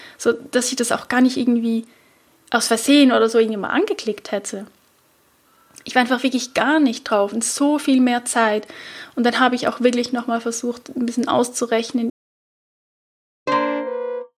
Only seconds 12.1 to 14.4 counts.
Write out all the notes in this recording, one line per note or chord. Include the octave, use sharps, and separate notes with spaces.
A#3 D4 C5
B4